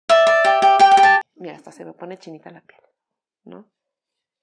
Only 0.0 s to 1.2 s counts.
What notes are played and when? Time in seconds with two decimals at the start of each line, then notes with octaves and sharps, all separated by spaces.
0.09 D5 E5
0.27 D5
0.45 G4
0.62 G4
0.79 G4 G5
0.91 G5
0.97 G4
1.03 A5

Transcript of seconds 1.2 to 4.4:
Mira, hasta se me pone chinita la piel, ¿no?